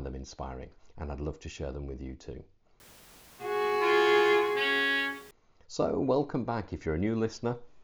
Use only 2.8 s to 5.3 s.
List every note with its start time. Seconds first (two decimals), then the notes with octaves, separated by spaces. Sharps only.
3.44 F#4 G#4
3.82 F4
4.56 C#4